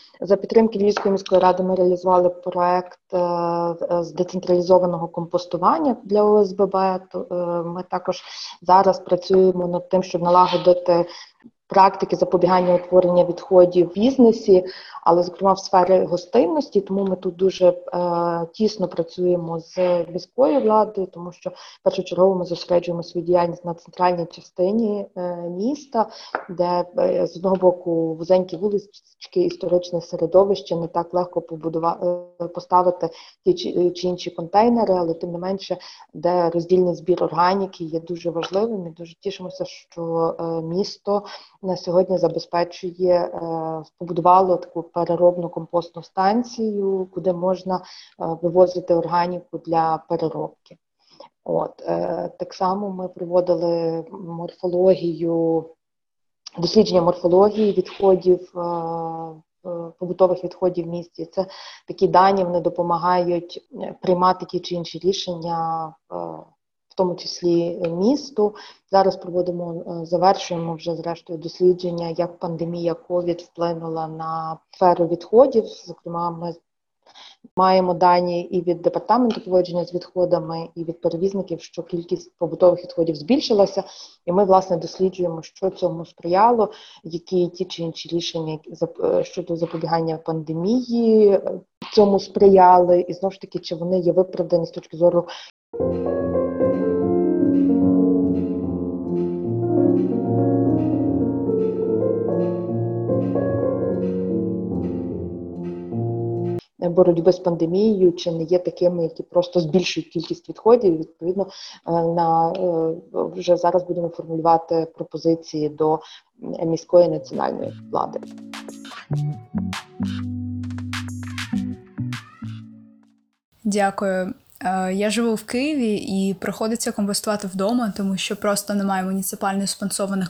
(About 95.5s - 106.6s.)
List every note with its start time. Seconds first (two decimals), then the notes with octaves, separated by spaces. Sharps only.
95.73 A#4
95.79 F2 C5
96.06 C#5
96.20 F2
96.34 C5
96.60 F#2 C5
96.81 A4
97.02 F#2 F4
97.22 D#4
97.41 F#2 C#4
97.69 A#3
97.81 F#2
97.96 A3
98.23 F2
98.63 F2
99.04 F3
99.44 A#2
99.62 F4
99.70 D#4
99.77 C#4
99.85 F#3 C4
100.11 A#3
100.25 A#2
100.38 C#4
100.65 F2 D#4
100.93 C#4
101.06 F2
101.20 A#3
101.46 F#3 A4
101.73 A4
101.82 A#4
101.87 A2 A4
102.01 C5
102.27 F3 C#5
102.68 A#2
103.08 F#2 C5
103.35 C#5
103.49 F#2
103.58 A#4
103.63 C5
103.82 C5
103.89 F#3 A#4
104.29 A2
104.71 F2
105.12 F2
105.52 F3
105.92 A#2
106.32 F3